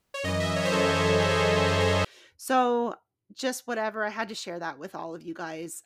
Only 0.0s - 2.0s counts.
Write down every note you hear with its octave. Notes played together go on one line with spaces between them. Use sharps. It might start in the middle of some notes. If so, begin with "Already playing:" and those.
C#5
F#2 E3 D#5
E5
C#5
C5
F#2 E3 A4
A4
F#2 E3 G#4
A4
G#4
F#2 E3 A4
C5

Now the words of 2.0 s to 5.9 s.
So, just whatever. I had to share that with all of you guys.